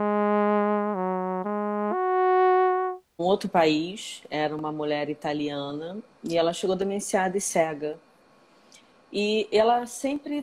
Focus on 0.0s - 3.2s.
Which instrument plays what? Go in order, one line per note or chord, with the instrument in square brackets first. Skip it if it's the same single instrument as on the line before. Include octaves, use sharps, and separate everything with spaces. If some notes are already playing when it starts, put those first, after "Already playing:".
Already playing: [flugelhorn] G#3
F#3
G#3
F#4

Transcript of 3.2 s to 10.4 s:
outro país, era uma mulher italiana, e ela chegou demenciada e cega. E ela sempre